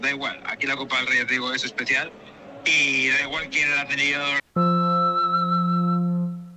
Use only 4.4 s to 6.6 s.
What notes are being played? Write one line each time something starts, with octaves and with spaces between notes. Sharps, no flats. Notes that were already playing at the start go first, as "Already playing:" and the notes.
F3 E6